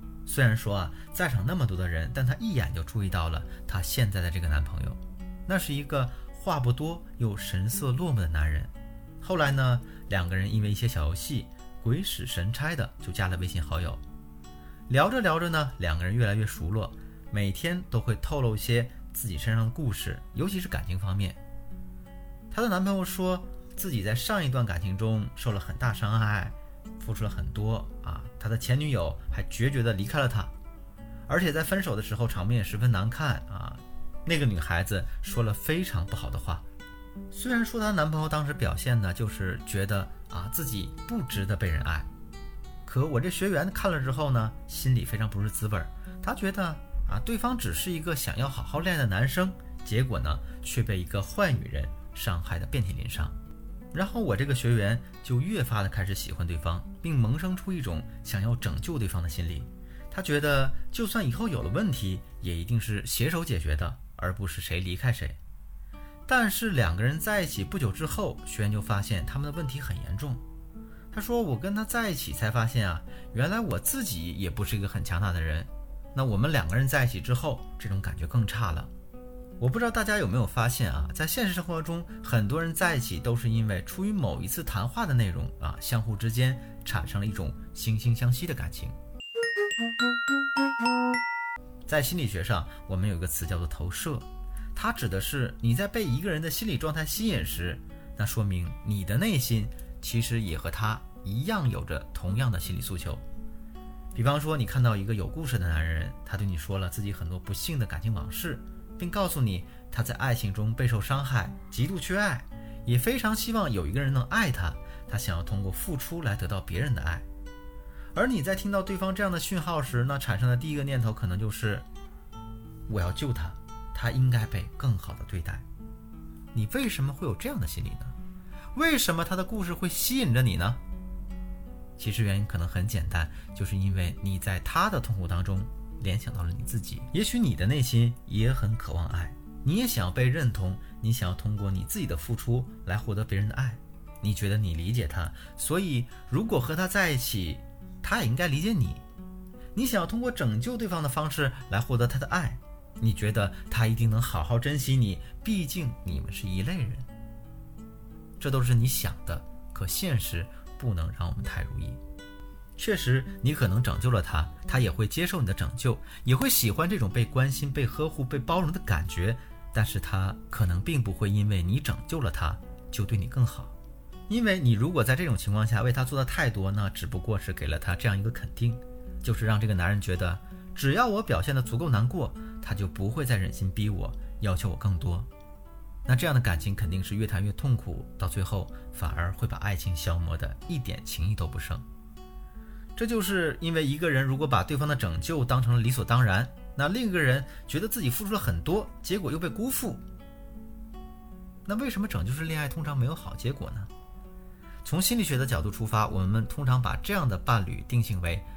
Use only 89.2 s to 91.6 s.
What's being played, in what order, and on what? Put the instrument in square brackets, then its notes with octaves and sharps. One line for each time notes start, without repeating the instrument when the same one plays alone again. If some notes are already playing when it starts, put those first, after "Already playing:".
Already playing: [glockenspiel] F7
[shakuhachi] A#4
[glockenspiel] A#6
[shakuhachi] G#4
[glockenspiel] F7
[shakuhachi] A#3
[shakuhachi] B3 [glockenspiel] F6
[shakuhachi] C#4 [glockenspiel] F6
[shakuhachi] C#4 [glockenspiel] A#5
[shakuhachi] A#3
[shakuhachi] B3 [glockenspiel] A#5
[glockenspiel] B6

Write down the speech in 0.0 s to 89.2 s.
虽然说啊，在场那么多的人，但她一眼就注意到了她现在的这个男朋友，那是一个话不多又神色落寞的男人。后来呢，两个人因为一些小游戏，鬼使神差的就加了微信好友。聊着聊着呢，两个人越来越熟络，每天都会透露一些自己身上的故事，尤其是感情方面。她的男朋友说自己在上一段感情中受了很大伤害。付出了很多啊，他的前女友还决绝的离开了他，而且在分手的时候场面也十分难看啊。那个女孩子说了非常不好的话，虽然说她男朋友当时表现呢，就是觉得啊自己不值得被人爱，可我这学员看了之后呢，心里非常不是滋味。他觉得啊，对方只是一个想要好好恋爱的男生，结果呢却被一个坏女人伤害的遍体鳞伤。然后我这个学员就越发的开始喜欢对方，并萌生出一种想要拯救对方的心理。他觉得，就算以后有了问题，也一定是携手解决的，而不是谁离开谁。但是两个人在一起不久之后，学员就发现他们的问题很严重。他说：“我跟他在一起才发现啊，原来我自己也不是一个很强大的人。那我们两个人在一起之后，这种感觉更差了。”我不知道大家有没有发现啊，在现实生活中，很多人在一起都是因为出于某一次谈话的内容啊，相互之间产生了一种惺惺相惜的感情。